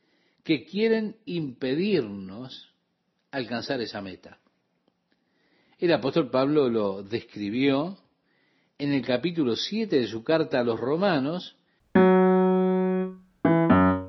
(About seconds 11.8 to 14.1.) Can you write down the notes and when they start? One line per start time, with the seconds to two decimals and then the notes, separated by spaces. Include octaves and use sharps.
11.95 F#3
13.45 E3
13.70 F#2